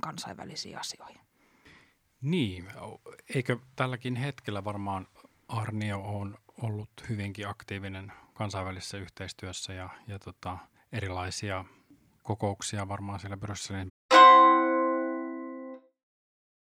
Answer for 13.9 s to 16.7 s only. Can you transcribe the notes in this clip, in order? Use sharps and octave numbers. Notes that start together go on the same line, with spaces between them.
C4 E4 F#5 C6